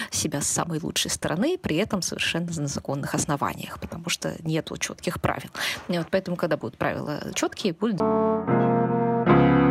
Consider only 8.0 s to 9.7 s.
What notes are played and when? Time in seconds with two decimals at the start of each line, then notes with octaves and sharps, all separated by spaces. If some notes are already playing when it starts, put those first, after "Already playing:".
Already playing: F#2 D3 F#3 A3
8.48 C3 F3 G#3 A#3
8.87 A#3
9.26 C#2 C#3 F3 B3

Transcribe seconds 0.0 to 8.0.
себя с самой лучшей стороны, при этом совершенно на законных основаниях, потому что нет четких правил. И вот поэтому, когда будут правила четкие, будет